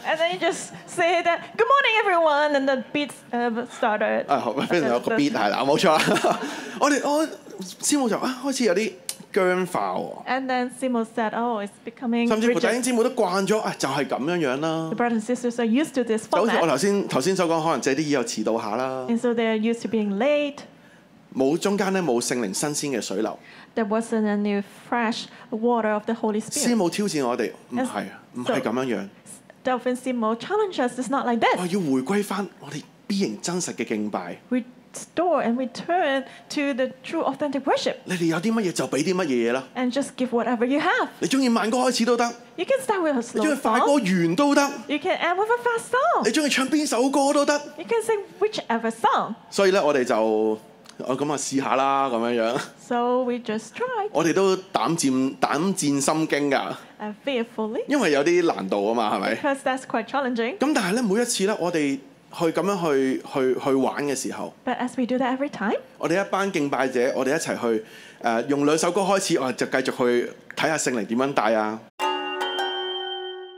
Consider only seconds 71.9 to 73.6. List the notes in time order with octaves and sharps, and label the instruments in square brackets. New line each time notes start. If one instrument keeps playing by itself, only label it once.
[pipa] G#3 D4 G#4 [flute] F#4 [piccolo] F7
[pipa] C#4 A#4 [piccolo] G7
[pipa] G5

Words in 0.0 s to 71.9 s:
And then you just say that good morning everyone and the beats started。啊好，邊有個 beat 係啦冇錯。我哋我先母就啊開始有啲。僵化喎，甚至乎仔英姊妹都慣咗，誒就係咁樣樣啦。The brothers sisters to this are used and 就如我頭先頭先所講，可能借啲已有遲到下啦。And so they are used to being late。冇中間咧，冇聖靈新鮮嘅水流。There wasn't a n e w fresh water of the Holy Spirit。師母挑戰我哋，唔係啊，唔係咁樣樣。Dolphin Simo challenges us not like that。要回歸翻我哋 B 型真實嘅敬拜。store and return to the true authentic worship。你哋有啲乜嘢就俾啲乜嘢啦。And just give whatever you have。你中意慢歌開始都得。You can start with a slow song。中意快歌完都得。You can end with a fast song。你中意唱邊首歌都得。You can sing whichever song。所以咧，我哋就我咁啊試下啦，咁樣樣。So we just try。我哋都膽戰膽戰心驚㗎。And fearfully。因為有啲難度啊嘛，係咪？Because that's quite challenging。咁但係咧，每一次咧，我哋 去咁樣去去去玩嘅時候，But that time，as we every do 我哋一班敬拜者，我哋一齊去 誒用兩首歌開始，我哋就繼續去睇下聖靈點樣帶啊。